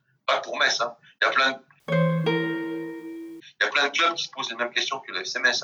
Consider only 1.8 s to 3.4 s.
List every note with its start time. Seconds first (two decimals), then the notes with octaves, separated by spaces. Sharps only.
1.88 E3 C5 C#5
2.26 E4 A#4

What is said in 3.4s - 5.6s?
il y a plein de clubs qui se posent les mêmes questions que le FCMS.